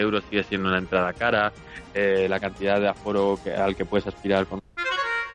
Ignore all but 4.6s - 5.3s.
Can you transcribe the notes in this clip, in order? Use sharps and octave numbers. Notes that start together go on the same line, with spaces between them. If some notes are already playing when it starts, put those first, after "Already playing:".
F4
C5
F#4
C#5
A#4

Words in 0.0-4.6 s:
euros sigue siendo una entrada cara, eh, la cantidad de aforo que, al que puedes aspirar con